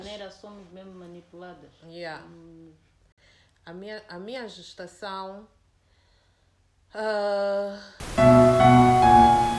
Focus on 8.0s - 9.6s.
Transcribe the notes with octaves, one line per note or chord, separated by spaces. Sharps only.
B2 E5
B2 F#5
A#2 G#5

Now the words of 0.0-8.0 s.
maneira somos mesmo manipuladas. Yeah. Hum, A minha, a minha gestação. ah,